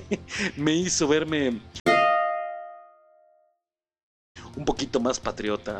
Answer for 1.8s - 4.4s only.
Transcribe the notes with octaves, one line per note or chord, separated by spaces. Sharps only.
D#5 F5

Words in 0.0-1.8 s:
me hizo verme